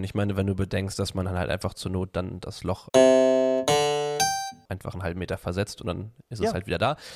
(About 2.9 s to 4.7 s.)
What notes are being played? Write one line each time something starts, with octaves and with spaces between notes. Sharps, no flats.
C3
D3
G5